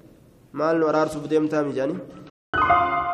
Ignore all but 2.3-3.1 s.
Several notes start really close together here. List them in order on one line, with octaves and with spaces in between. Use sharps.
F#6 D#6 C6 D6 F5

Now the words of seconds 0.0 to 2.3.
maal nu araarsuuf deemtaa mijaani